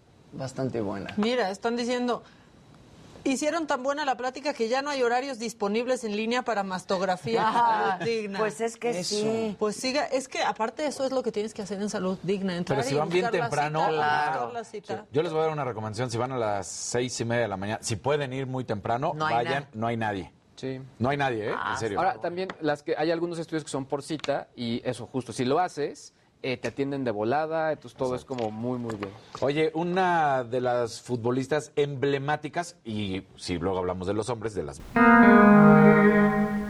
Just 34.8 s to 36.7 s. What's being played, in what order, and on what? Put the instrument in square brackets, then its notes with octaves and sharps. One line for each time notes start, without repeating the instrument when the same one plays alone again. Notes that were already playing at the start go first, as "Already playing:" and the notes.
[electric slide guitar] A#3 [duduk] B3
[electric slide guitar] G#3 [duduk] B3
[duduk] D#3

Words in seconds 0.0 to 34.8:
bastante buena. Mira, están diciendo, hicieron tan buena la plática que ya no hay horarios disponibles en línea para mastografía en Ah, salud digna. pues es que Eso. sí. Pues siga, es que aparte eso es lo que tienes que hacer en salud digna. Entrar Pero si y van bien temprano, cita, Claro. Yo les voy a dar una recomendación. Si van a las seis y media de la mañana, si pueden ir muy temprano, No vayan. No hay nadie. Sí. No hay nadie, ¿eh? Ah, en serio. Ahora, también las que hay algunos estudios que son por cita y eso, justo, si lo haces, eh, te atienden de volada, entonces todo es como muy, muy bien. Oye, una de las futbolistas emblemáticas, y si luego hablamos de los hombres, de las